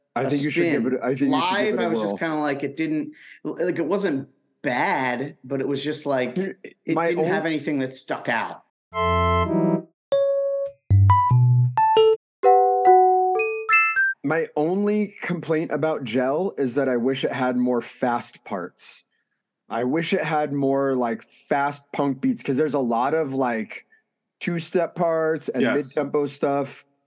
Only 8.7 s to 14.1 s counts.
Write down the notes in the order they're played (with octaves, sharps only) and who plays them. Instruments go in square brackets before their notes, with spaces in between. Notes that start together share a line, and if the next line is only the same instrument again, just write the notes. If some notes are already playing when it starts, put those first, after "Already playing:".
[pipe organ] F2 A4 E5 C6
E3 F#3 G3 D#4 E4
[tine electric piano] C#5
G2
B5
B2
A5
A4
[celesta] G4 B4 F#5
F#4 F#5
A4 D#7
E6 A6 C7 E7
G6